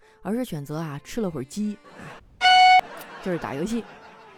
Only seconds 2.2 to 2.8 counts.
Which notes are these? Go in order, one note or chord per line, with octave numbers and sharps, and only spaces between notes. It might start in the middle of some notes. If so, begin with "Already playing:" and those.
F#5